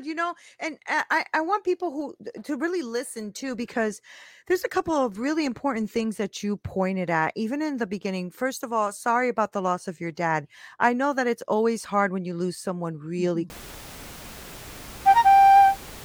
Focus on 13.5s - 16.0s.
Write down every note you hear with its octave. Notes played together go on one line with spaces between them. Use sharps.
G5
A#5
G5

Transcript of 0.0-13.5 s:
You know, and I, I want people who to really listen too, because there's a couple of really important things that you pointed at, even in the beginning. First of all, sorry about the loss of your dad. I know that it's always hard when you lose someone really Mhm.